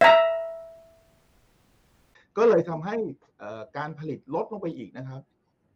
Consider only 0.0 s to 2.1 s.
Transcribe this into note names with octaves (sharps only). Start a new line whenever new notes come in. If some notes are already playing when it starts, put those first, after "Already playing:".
E5 A#5